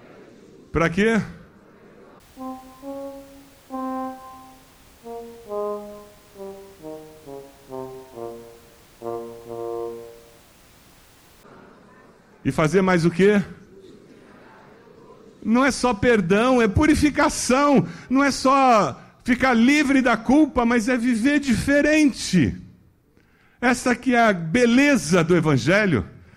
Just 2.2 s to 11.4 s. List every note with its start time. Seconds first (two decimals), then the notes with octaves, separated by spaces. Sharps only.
2.38 C4
2.83 C#4
3.71 C4
5.04 A#3
5.48 G#3
6.36 G3
6.81 D#3
7.25 C#3
7.70 C3
8.13 A#2
9.02 A#2
9.46 A#2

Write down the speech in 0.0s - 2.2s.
Para quê?